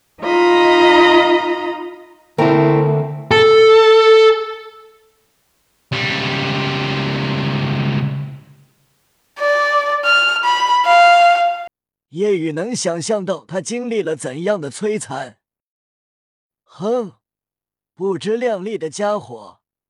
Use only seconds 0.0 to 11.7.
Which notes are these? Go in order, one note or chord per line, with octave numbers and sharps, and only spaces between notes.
D#4 F4 D#5 A#5 B5
D3 A3 C4 E4 A#4 C5 A#5
A4
C#2 G3
D5
F6
B5
F5